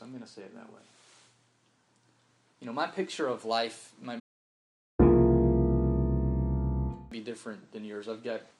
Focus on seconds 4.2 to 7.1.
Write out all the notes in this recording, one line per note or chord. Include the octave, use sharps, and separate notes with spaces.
C2 C#3 E3 F3 A#3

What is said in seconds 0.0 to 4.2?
I'm going to say it that way. You know, my picture of life might